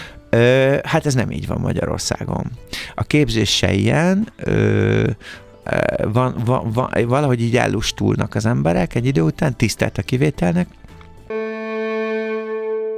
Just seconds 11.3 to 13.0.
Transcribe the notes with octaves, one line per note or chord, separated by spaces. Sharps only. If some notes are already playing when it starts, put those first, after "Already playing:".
Already playing: A3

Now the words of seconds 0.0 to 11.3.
Ö, hát ez nem így van Magyarországon. A képzés se ilyen, ö, van, van, van, valahogy így ellustulnak az emberek egy idő után, tisztelt a kivételnek,